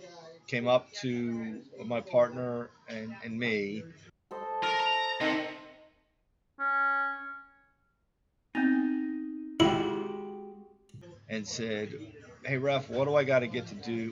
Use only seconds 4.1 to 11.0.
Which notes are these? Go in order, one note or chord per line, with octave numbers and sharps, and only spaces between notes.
A4 C5 D#5
A4 A#4
A#5
C3 D#3
C#4
B3 C4 D#4
G#3 E4 F#4 G4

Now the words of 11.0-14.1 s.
and said, "Hey ref, what do I got to get to do?